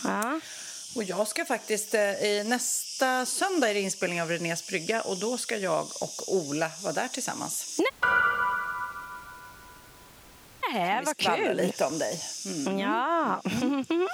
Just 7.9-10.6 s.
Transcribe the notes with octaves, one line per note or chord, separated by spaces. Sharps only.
B5 D6 F6 F#6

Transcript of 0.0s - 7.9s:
Ja. Och jag ska faktiskt, eh, i nästa söndag är det inspelning av Renés brygga och då ska jag och Ola vara där tillsammans.